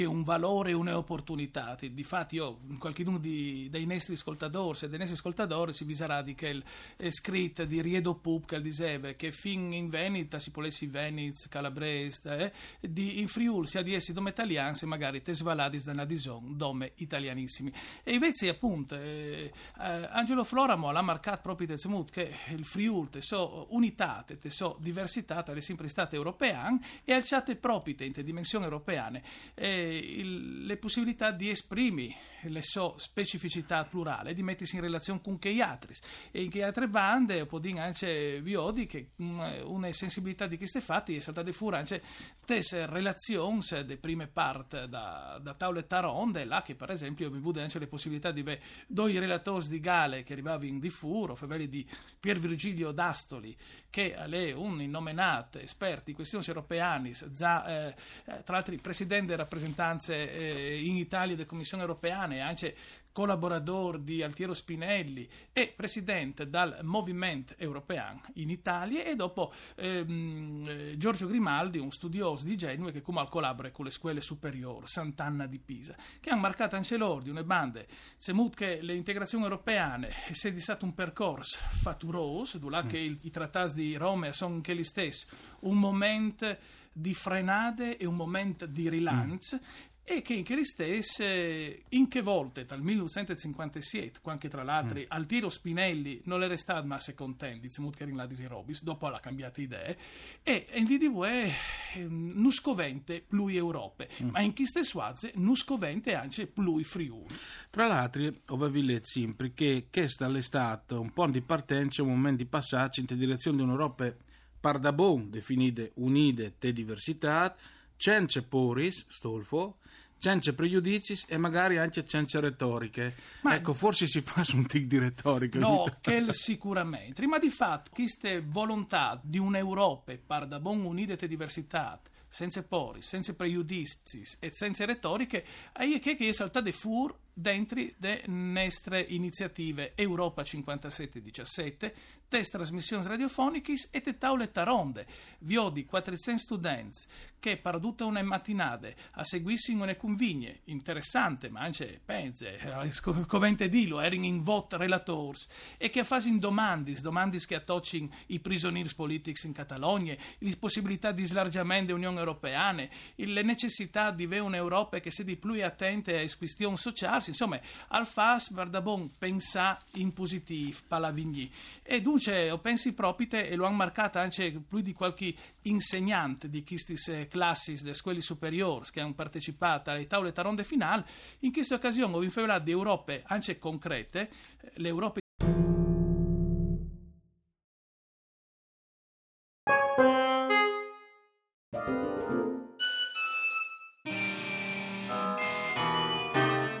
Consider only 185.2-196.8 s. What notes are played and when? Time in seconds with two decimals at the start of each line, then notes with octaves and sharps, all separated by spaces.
185.40 D1 E3 F3
189.67 C#5 G#5
189.98 C4 C5
190.50 G#4
191.73 A3 D5 D#5 F5
191.87 C4 G4 B4
192.03 D4 A#4
192.17 G#4 A#4
192.29 A#3 C4 F4 A4
192.80 F#6
193.15 E6
194.06 G3 D#4 D7
195.09 G#3 B3 E6
195.38 F#4 E5 C7
195.76 D#2 B2 E3 A#3 B4 F#7
196.34 C3 A3 D#4 G4 A6